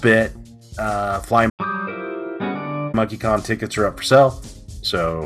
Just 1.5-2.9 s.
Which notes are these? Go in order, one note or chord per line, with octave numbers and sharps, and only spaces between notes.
F#3 G3 D6 D#6 G6
E4 F4 G4 A#4 C5
G3 G#3 B3 C#4 F#4
D3 D5